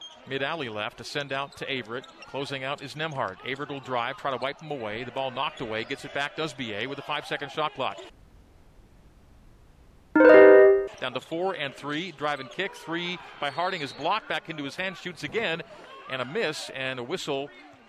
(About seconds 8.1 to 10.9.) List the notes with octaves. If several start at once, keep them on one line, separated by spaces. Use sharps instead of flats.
D#4 G4 B4 C5 D#5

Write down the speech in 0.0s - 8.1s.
mid alley left to send out to Averette. Closing out is Nembhard. Averette will drive, try to wipe him away. The ball knocked away, gets it back, does BA with a five second shot clock.